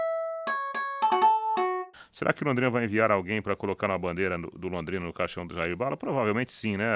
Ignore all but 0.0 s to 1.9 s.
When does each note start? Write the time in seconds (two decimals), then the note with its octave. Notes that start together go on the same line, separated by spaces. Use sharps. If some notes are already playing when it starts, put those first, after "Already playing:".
Already playing: E5
0.47 C#5
0.74 C#5
1.02 A4
1.12 F#4
1.22 A4
1.57 F#4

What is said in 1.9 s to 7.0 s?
Será que Londrina vai enviar alguém para colocar uma bandeira do Londrina no caixão do Jair Bala? Provavelmente sim, né?